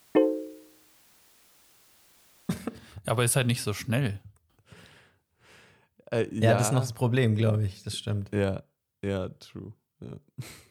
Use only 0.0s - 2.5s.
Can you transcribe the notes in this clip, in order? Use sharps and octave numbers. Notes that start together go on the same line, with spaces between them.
D#4 F#4 A4 C5